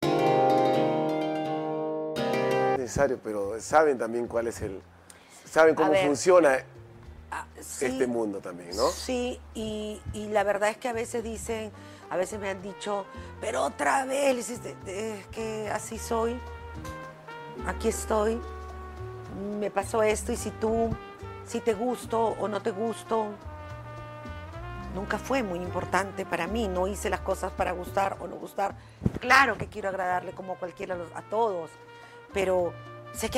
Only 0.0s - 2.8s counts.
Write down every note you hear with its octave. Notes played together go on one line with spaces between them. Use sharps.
C3 D#3 G#3 F4
G4
F4
D#4
F4
D#4
D#3 G3 A#3 C#5
F5
G5
F5
D#3 G#3
C3 G3 A#3 D#5
G4
G4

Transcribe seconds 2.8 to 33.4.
necesario, pero saben también cuál es el... Saben cómo ver. funciona Ah, sí. este mundo también, ¿no? Sí, y, y la verdad es que a veces dicen, a veces me han dicho, pero otra vez, es que así soy, aquí estoy, me pasó esto y si tú, si te gusto o no te gusto, nunca fue muy importante para mí, no hice las cosas para gustar o no gustar. Claro que quiero agradarle como cualquiera a todos, pero sé que